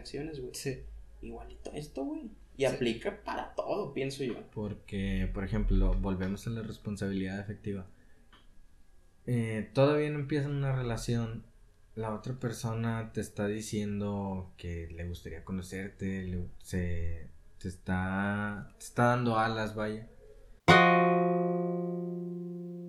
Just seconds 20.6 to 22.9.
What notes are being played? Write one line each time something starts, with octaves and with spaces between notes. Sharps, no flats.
F3 F#4 D#5